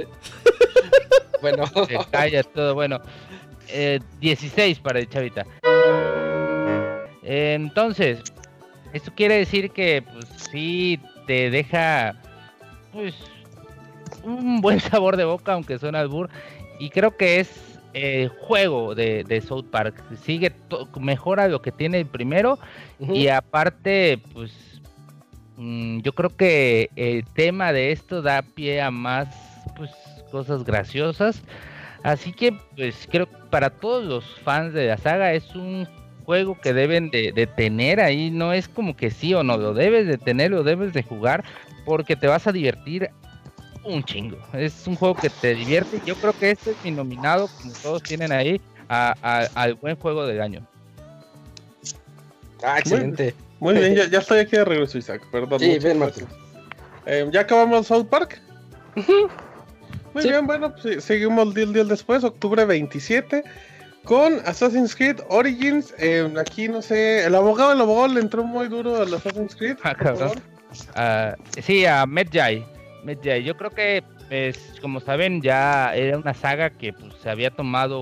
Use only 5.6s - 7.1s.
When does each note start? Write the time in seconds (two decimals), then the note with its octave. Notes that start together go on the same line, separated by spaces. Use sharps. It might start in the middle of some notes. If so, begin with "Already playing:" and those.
5.64 D#3 B4 D#5
5.81 D#3 D#5
5.89 A#4 C#5
5.98 D#2
6.15 D#2
6.32 D#3
6.47 D#3
6.65 G#2